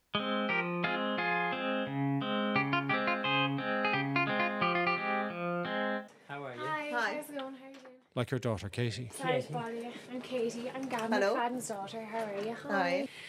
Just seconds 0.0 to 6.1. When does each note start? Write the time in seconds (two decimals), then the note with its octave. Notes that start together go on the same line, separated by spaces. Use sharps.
0.15 G#3 C4
0.49 F3 G4 A#4
0.84 G#3 C4 F4 G#4
1.18 F3 F4 G#4
1.52 G#3 C4
1.87 C#3
2.21 G#3 C4
2.56 C#3 G4
2.73 F4
2.89 G#3 C4 G4
3.07 F4
3.24 C#3 G#4 C5
3.58 G#3 C4
3.85 G#4
3.93 C#3 G4
4.16 F4
4.27 G#3 C4
4.40 F4
4.61 F3 G4
4.75 F4
4.87 G4
4.96 G#3 C4
5.30 F3
5.65 G#3 C4